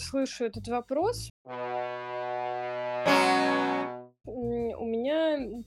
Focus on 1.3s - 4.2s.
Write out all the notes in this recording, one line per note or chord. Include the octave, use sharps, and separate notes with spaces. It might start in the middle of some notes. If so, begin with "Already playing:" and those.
B2
F#3 G#3 C#4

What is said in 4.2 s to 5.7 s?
у меня